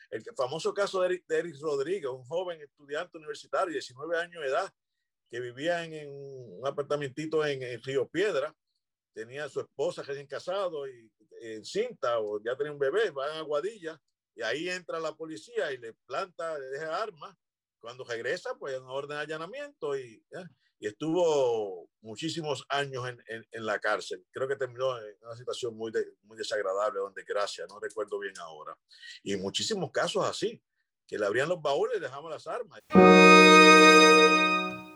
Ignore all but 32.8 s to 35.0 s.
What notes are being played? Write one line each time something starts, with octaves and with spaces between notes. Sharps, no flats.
F#3 D#4 F#4 A#4 D#6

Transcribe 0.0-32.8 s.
El famoso caso de Eric, Rodríguez, un joven estudiante universitario, 19 años de edad, que vivía en, un apartamentito en, Río Piedra, tenía a su esposa recién casado y en cinta o ya tenía un bebé, va a Aguadilla y ahí entra la policía y le planta, le deja armas. Cuando regresa, pues en orden de allanamiento y, y estuvo muchísimos años en, en, la cárcel. Creo que terminó en una situación muy, muy desagradable, donde gracias, no recuerdo bien ahora. Y muchísimos casos así, que le abrían los baúles y dejaban las armas.